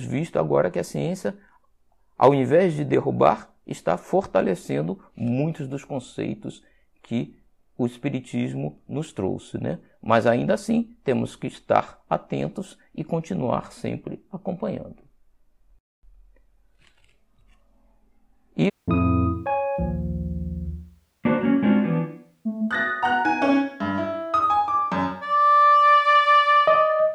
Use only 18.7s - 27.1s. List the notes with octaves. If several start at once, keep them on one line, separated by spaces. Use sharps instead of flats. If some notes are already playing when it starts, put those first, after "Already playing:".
F2 A2 E4 D#6
C#5 G#5
A#1 D#2 F3
A#3 D4 F#4 A#4 C5
F#3 A#3 C#4
G#3 A3 C4 D4 F4 F#4
E3 F3 B3 D4
A3
D#6 F#6 A6 A#6
F#5 A#5 F#6
D#4 G#5
C#4
G2
E4
D#6
G#5
D6
F#2
D5
D#5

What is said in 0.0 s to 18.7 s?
visto agora que a ciência, ao invés de derrubar, está fortalecendo muitos dos conceitos que o Espiritismo nos trouxe. Né? Mas ainda assim, temos que estar atentos e continuar sempre acompanhando. E